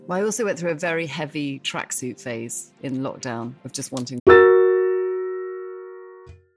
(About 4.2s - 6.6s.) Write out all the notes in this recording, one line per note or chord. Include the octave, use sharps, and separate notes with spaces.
F#4 A#4 E6 A6